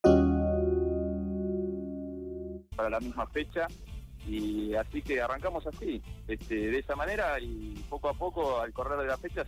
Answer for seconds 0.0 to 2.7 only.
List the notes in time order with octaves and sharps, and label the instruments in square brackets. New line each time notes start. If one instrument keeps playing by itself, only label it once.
[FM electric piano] D#2 G3 C#4 F4 F#4 D#5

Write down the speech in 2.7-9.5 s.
para la misma fecha. Y así que arrancamos así, este, de esa manera y poco a poco al correr de la fecha